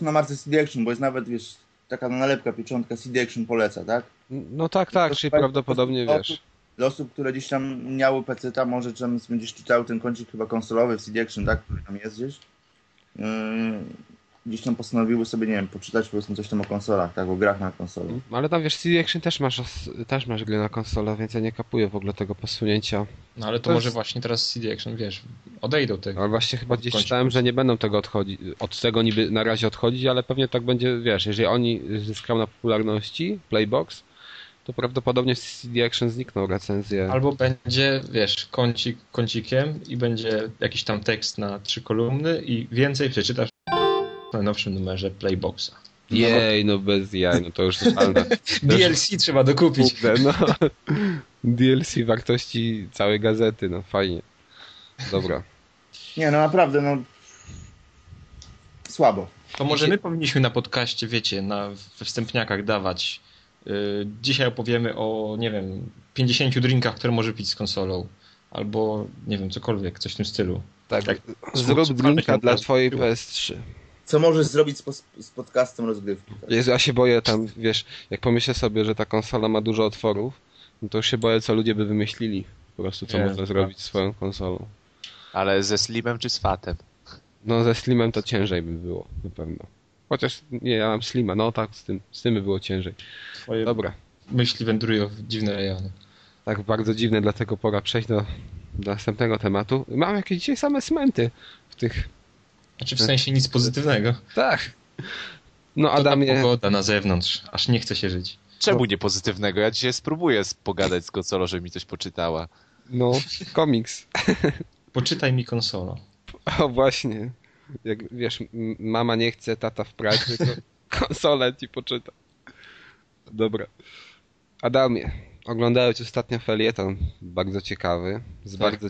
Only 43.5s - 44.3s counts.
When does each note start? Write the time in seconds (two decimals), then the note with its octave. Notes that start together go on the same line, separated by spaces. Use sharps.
43.67 G5
43.72 F4
43.77 A4
43.81 G4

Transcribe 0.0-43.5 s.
na marce CD Action, bo jest nawet, wiesz, taka nalepka, pieczątka CD Action poleca, tak? No tak, tak, czyli prawdopodobnie, wiesz. Dla osób, które gdzieś tam miały PC, może czym będziesz czytał ten kącik chyba konsolowy w CD Action, tak? Który tam jest gdzieś. Yy, gdzieś tam postanowiły sobie, nie wiem, poczytać po prostu coś tam o konsolach, tak, o grach na konsolę. Mm, ale tam wiesz, CD Action też masz, też masz gry na konsolę, więc ja nie kapuję w ogóle tego posunięcia. No ale to, to może jest... właśnie teraz CD Action, wiesz, odejdą tego. Ale właśnie chyba gdzieś czytałem, że nie będą tego odchodzić, od tego niby na razie odchodzić, ale pewnie tak będzie, wiesz, jeżeli oni zyskają na popularności, Playbox, to prawdopodobnie z CD Action znikną recenzje. Albo będzie, wiesz, kącik kącikiem i będzie jakiś tam tekst na trzy kolumny i więcej przeczytasz